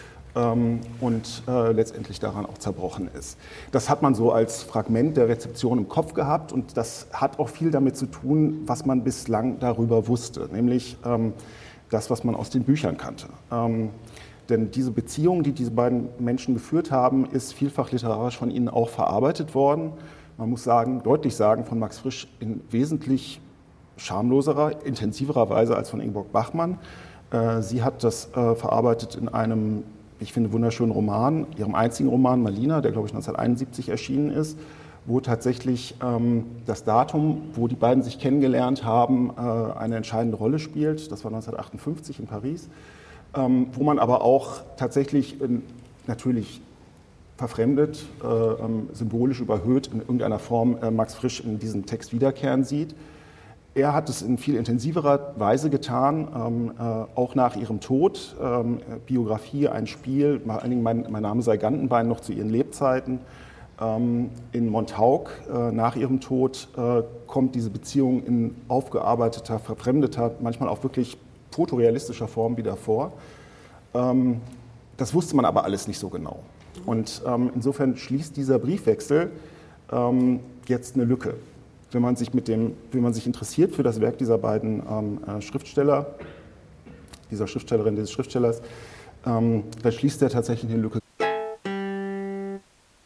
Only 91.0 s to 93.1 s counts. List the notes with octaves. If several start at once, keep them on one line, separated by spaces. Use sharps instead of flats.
A4 E5 G#5
G3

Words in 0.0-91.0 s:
ähm, und äh, letztendlich daran auch zerbrochen ist. Das hat man so als Fragment der Rezeption im Kopf gehabt und das hat auch viel damit zu tun, was man bislang darüber wusste, nämlich ähm, das, was man aus den Büchern kannte. Ähm, denn diese Beziehung, die diese beiden Menschen geführt haben, ist vielfach literarisch von ihnen auch verarbeitet worden. Man muss sagen, deutlich sagen, von Max Frisch in wesentlich schamloserer, intensiverer Weise als von Ingeborg Bachmann. Äh, sie hat das äh, verarbeitet in einem ich finde, wunderschönen Roman, ihrem einzigen Roman Malina, der, glaube ich, 1971 erschienen ist, wo tatsächlich ähm, das Datum, wo die beiden sich kennengelernt haben, äh, eine entscheidende Rolle spielt. Das war 1958 in Paris, ähm, wo man aber auch tatsächlich in, natürlich verfremdet, äh, ähm, symbolisch überhöht in irgendeiner Form äh, Max Frisch in diesem Text wiederkehren sieht. Er hat es in viel intensiverer Weise getan, ähm, äh, auch nach ihrem Tod. Ähm, Biografie, ein Spiel, vor allen Dingen mein, mein, Name sei Gantenbein noch zu ihren Lebzeiten. Ähm, in Montauk, äh, nach ihrem Tod, äh, kommt diese Beziehung in aufgearbeiteter, verfremdeter, manchmal auch wirklich fotorealistischer Form wieder vor. Ähm, das wusste man aber alles nicht so genau. Und ähm, insofern schließt dieser Briefwechsel ähm, jetzt eine Lücke wenn man sich, mit dem, wenn man sich interessiert für das Werk dieser beiden ähm, äh, Schriftsteller, dieser Schriftstellerin, dieses Schriftstellers, ähm, dann schließt er tatsächlich eine Lücke.